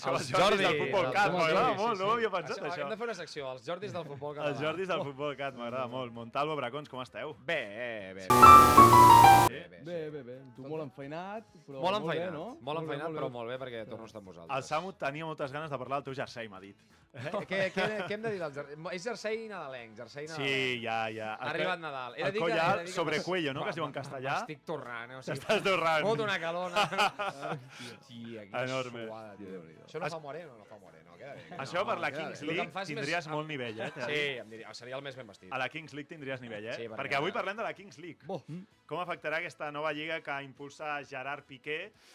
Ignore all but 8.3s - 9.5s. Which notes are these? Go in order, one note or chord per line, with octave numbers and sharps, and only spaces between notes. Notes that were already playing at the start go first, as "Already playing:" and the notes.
Already playing: B2 D6
E6
D6
A#2 C#6
B5
A#5
G5